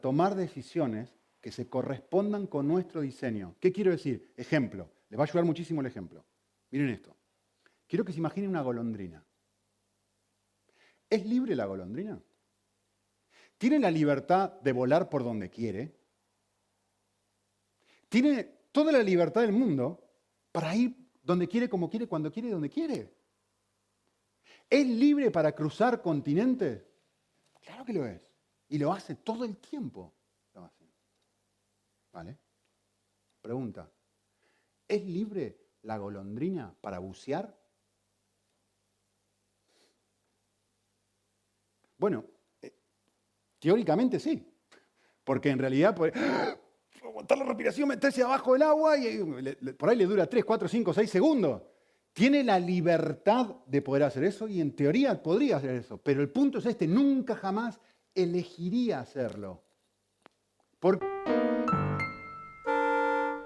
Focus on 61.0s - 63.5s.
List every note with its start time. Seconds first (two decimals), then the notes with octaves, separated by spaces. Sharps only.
61.01 G4
61.26 A#3 B3 D#4
61.68 G1 E6
62.00 C7
62.65 D4 A#4 C5